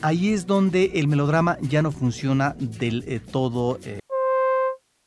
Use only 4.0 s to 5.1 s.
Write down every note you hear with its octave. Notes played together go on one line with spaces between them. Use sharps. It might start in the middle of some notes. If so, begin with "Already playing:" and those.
C5